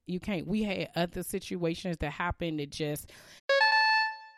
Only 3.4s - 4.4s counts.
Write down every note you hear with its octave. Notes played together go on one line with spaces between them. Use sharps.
C#5
A5
A5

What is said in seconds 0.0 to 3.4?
You can't. We had other situations that happened that just